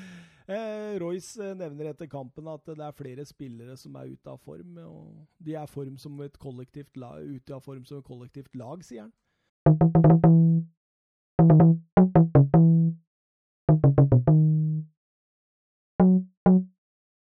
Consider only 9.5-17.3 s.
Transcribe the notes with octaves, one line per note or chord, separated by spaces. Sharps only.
D#3
E3
E3
D#3
E3
E3
E3
D#3
E3
F#3
E3
C#3
E3
D#3
C#3
C#3
B2
D#3
F#3
F#3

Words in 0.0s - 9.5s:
Eh, Royce eh, nevner etter kampen at det er flere spillere som er ute av form. og De er form som et kollektivt lag, ute av form som et kollektivt lag, sier han.